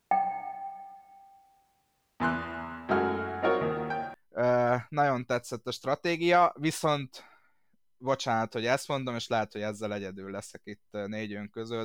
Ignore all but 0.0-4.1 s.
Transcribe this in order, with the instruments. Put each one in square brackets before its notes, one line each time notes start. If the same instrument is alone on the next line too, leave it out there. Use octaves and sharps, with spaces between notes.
[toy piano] G5
[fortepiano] E2 E3 C6 F#6
F#2 G#3 A3 F#4 F6
C4 D#4 F4 F#4 A#4 C#5
D#2 D#3
G5